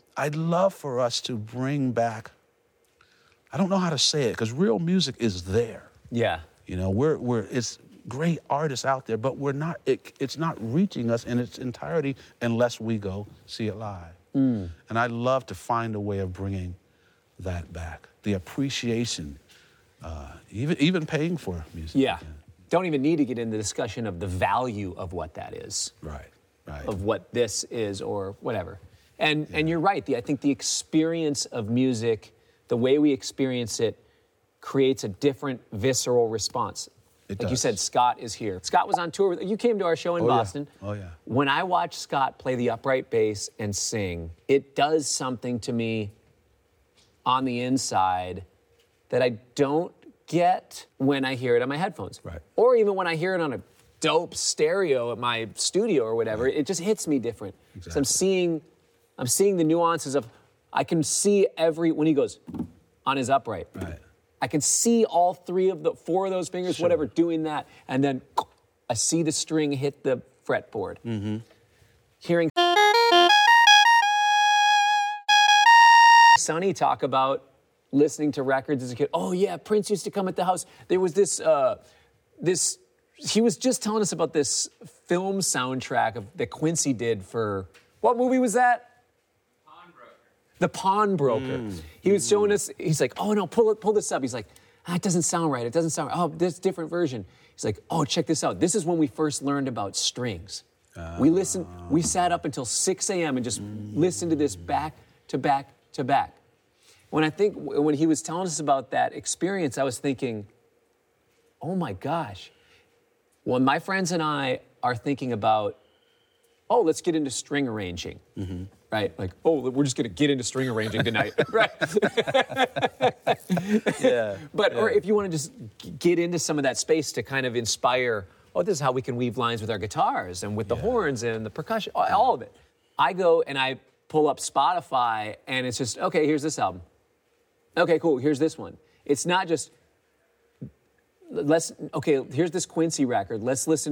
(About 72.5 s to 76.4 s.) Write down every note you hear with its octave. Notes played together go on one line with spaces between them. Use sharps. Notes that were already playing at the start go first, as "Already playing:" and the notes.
F4
G#4
A#4
F4
G#5
A#5
G#5
A#5
G#5
G#5
G#5
A#5